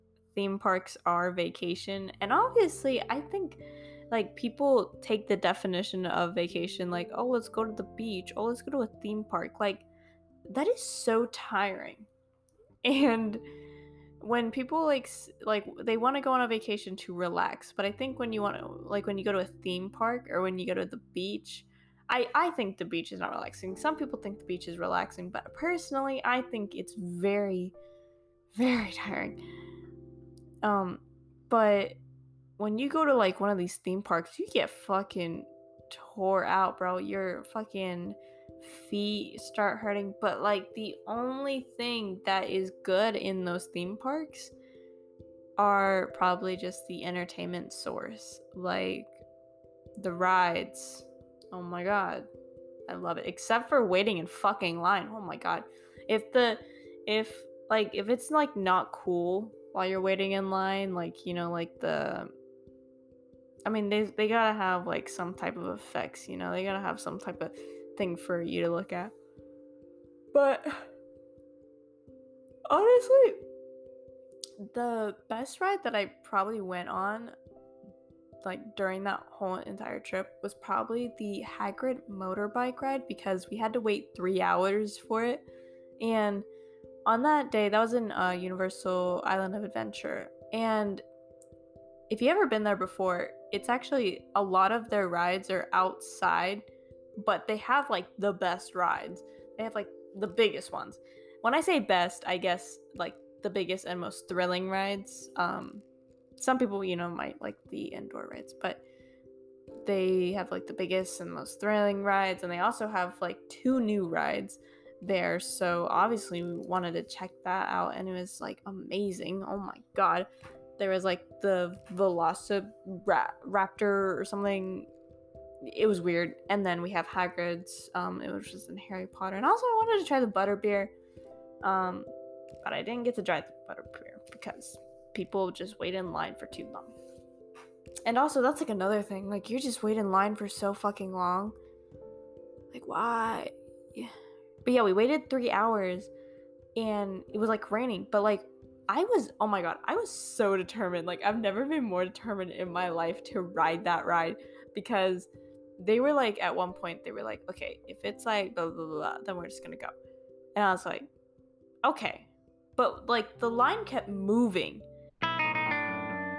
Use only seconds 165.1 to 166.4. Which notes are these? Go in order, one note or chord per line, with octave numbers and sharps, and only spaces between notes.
B1 E4
D#4
A2
D#4
A2
D4
F#2
F#2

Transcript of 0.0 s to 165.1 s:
theme parks are vacation. And obviously, I think like people take the definition of vacation like, oh, let's go to the beach, oh, let's go to a theme park. Like, that is so tiring. And when people like like they want to go on a vacation to relax, but I think when you want to like when you go to a theme park or when you go to the beach, I, I think the beach is not relaxing. Some people think the beach is relaxing, but personally, I think it's very, very tiring. Um, but when you go to like one of these theme parks, you get fucking tore out, bro. you're fucking feet start hurting. But like the only thing that is good in those theme parks are probably just the entertainment source. Like the rides Oh my god. I love it. Except for waiting in fucking line. Oh my god. If the if like if it's like not cool while you're waiting in line, like you know, like the I mean they they gotta have like some type of effects, you know, they gotta have some type of thing for you to look at. But honestly, the best ride that I probably went on like during that whole entire trip was probably the Hagrid motorbike ride because we had to wait three hours for it. And on that day, that was in uh, Universal Island of Adventure. And if you ever been there before, it's actually a lot of their rides are outside, but they have like the best rides. They have like the biggest ones. When I say best, I guess like the biggest and most thrilling rides. Um, some people, you know, might like the indoor rides, but they have like the biggest and most thrilling rides, and they also have like two new rides there. So obviously, we wanted to check that out, and it was like amazing. Oh my god. There was like the Velociraptor or something. It was weird. And then we have Hagrid's. Um, it was just in Harry Potter. And also, I wanted to try the butterbeer. Um, but I didn't get to try the butterbeer because people just wait in line for too long. And also, that's like another thing. Like, you just wait in line for so fucking long. Like, why? Yeah. But yeah, we waited three hours and it was like raining. But like, I was, oh my God, I was so determined. Like, I've never been more determined in my life to ride that ride because they were like, at one point, they were like, okay, if it's like blah, blah, blah, then we're just gonna go. And I was like, okay. But like, the line kept moving.